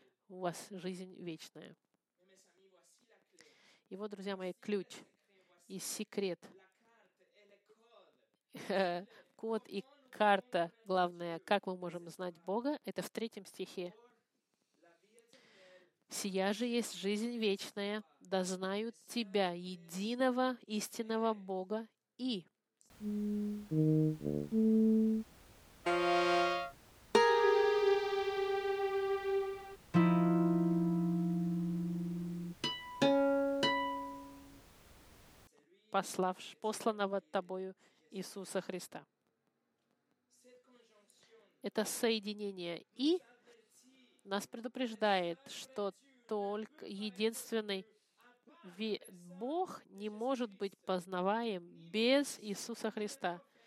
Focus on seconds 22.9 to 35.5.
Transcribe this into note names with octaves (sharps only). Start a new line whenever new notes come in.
G#3
D#3
D2
A3
F3 C#5 D#5 F5
G4 G#4 A#4
F3 D#4 E4
B5
C#4
B5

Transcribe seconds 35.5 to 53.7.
послав, посланного Тобою Иисуса Христа». Это соединение «и» нас предупреждает, что только единственный Бог не может быть познаваем без Иисуса Христа.